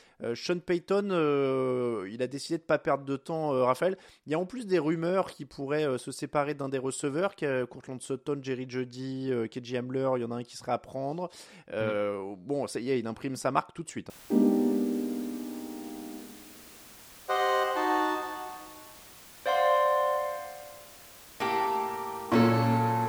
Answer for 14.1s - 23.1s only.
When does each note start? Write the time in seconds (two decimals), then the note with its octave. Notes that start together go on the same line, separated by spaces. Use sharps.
14.30 G#3 A#3 B3 D4 D#4 G4
17.29 G4 C5 D#5 F#5
17.76 D#4 F#4 A5
19.46 C5 D5 F5 F#5 C6
21.40 A2 A#3 G4
22.32 A#2 F#3 C#4 A4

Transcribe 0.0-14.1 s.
Euh, Sean Payton, euh, il a décidé de pas perdre de temps, euh, Raphaël. Il y a en plus des rumeurs qui pourraient euh, se séparer d'un des receveurs, est Courtland Sutton, Jerry Jeudy, euh, KJ Hamler, il y en a un qui serait à prendre. Euh, Bon, ça y est, il imprime sa marque tout de suite.